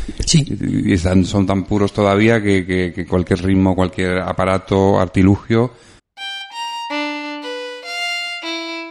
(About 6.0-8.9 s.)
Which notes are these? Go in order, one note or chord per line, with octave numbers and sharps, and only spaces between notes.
G5
A#5
D4
B4
F5
E4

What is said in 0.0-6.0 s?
Sí. Y están, son tan puros todavía que, que- que cualquier ritmo, cualquier aparato, artilugio,